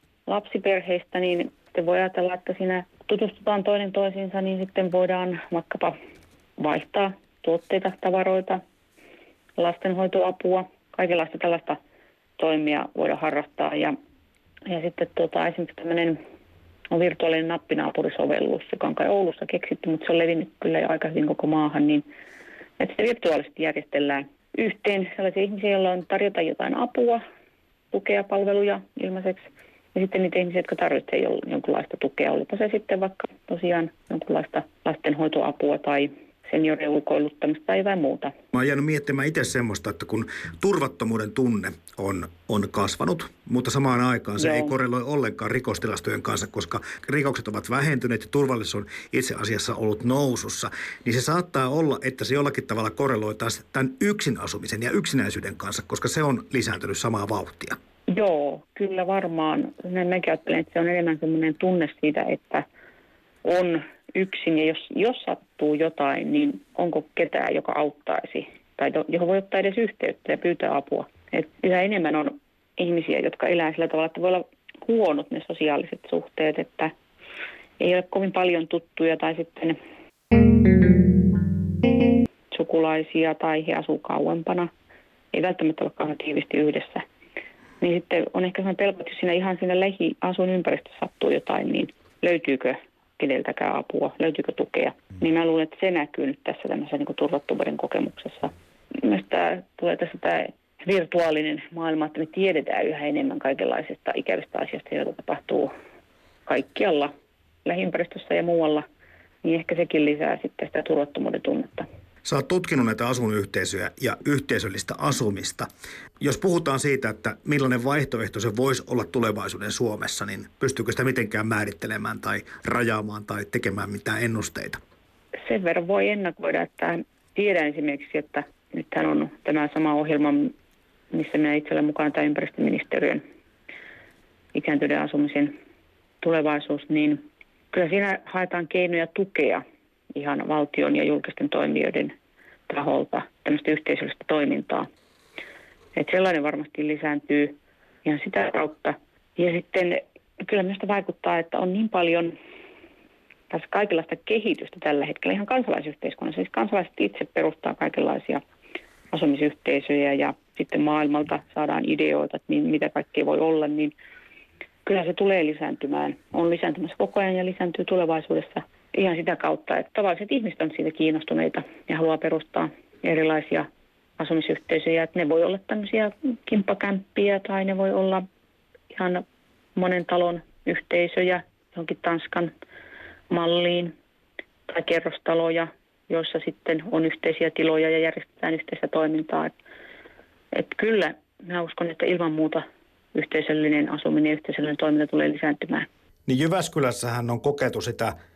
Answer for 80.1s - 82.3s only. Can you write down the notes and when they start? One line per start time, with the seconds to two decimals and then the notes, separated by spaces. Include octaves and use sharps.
80.31 E2 B2 G#3 A#3
80.65 F#3
80.82 F3 G3
81.33 F#2 D#3
81.83 A#3 C4
82.00 A#3 C4